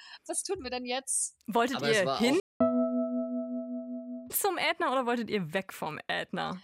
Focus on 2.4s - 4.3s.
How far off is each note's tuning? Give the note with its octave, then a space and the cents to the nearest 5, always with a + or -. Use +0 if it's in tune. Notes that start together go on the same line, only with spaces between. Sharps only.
B3 +0 E5 -10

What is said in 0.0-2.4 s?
was tun wir denn jetzt? Wolltet Aber ihr hin